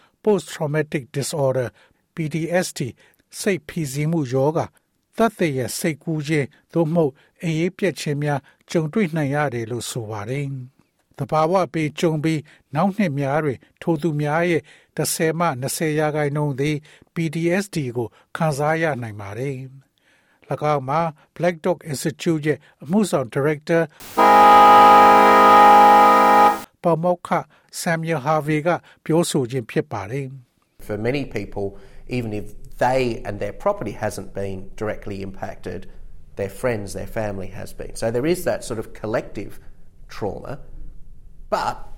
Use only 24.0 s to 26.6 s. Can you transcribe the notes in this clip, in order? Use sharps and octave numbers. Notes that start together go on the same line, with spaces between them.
G#3 C4 E4 G#4 A#4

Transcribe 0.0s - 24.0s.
post traumatic disorder PTSD စိတ်ဖိစီးမှုယောဂသတ်သေရဲ့စိတ်ကူးခြင်းသို့မဟုတ်အေးရေးပြက်ခြင်းများကြုံတွေ့နိုင်ရတယ်လို့ဆိုပါတယ်။တဘာဝပေးကြုံပြီးနောက်နှစ်များတွင်ထိုသူများရဲ့ 10မှ20ရာခိုင်နှုန်းသည် PTSD ကိုခံစားရနိုင်ပါတယ်။၎ င်းမှာ Black Dog Institute ရဲ့အမှုဆောင် Director